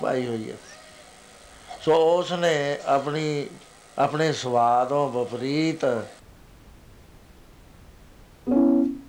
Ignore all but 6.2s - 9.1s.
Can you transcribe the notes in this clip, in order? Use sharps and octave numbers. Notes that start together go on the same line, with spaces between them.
B3 C#4 E4